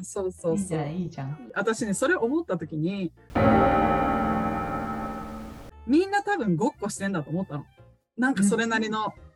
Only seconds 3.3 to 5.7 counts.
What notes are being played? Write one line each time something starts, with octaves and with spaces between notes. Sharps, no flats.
A#1 D#2 A3 C#4 B6